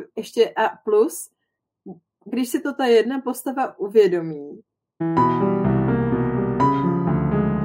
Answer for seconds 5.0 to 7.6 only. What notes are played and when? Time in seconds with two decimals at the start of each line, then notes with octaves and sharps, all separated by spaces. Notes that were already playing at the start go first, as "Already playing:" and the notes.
Already playing: E3
5.17 B2 B5
5.40 G3
5.64 C2
5.88 A#3
6.12 B2
6.36 G3
6.60 C#3 B5
6.83 F3
7.07 D2
7.31 G#3